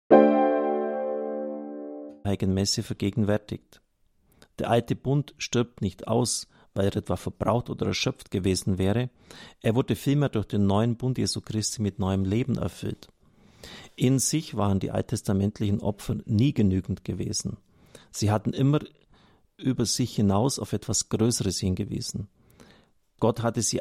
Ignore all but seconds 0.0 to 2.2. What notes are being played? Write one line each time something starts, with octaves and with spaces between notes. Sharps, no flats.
A3 D4 F#4 C5 E5 G5